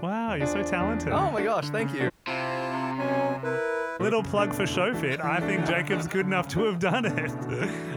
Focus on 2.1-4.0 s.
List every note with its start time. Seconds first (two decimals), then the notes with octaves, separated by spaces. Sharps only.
2.27 C3 C4 E4 F4 A5
2.99 B2 F#3 C#4 G#5
3.43 E4 A#4 B4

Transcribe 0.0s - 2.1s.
Wow, you're so talented. Oh my gosh, thank you.